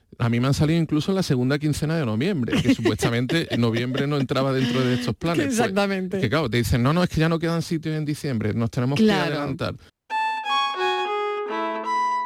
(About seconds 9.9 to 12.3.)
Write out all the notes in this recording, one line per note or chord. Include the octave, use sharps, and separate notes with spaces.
A5
G#5 C#6
F#4 G#5
G#4
A3 E4
B5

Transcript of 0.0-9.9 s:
A mí me han salido incluso en la segunda quincena de noviembre, que supuestamente en noviembre no entraba dentro de estos planes. Pues, Exactamente. que claro, te dicen, no, no, es que ya no quedan sitios en diciembre, nos tenemos que adelantar.